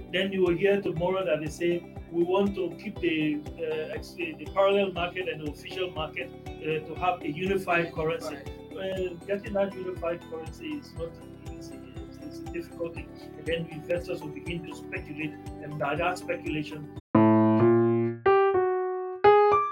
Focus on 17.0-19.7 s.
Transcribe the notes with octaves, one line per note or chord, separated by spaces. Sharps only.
A2
A#2
G4
F#4
G#4
D6